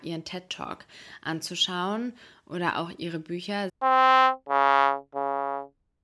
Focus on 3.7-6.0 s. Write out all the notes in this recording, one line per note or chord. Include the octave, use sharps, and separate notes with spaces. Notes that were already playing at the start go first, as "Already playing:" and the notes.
C4
C#3
C#3